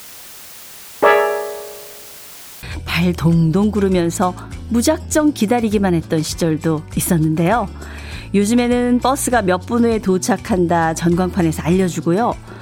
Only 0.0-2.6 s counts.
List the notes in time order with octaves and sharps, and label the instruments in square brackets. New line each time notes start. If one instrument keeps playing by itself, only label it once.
[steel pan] G#4 A#4 C#5 D5 E5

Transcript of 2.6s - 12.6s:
발 동동 구르면서 무작정 기다리기만 했던 시절도 있었는데요. 요즘에는 버스가 몇 분 후에 도착한다 전광판에서 알려주고요.